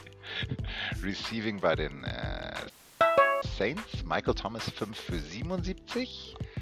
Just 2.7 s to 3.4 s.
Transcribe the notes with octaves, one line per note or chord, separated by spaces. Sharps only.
E5
C#5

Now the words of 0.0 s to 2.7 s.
Receiving bei den äh,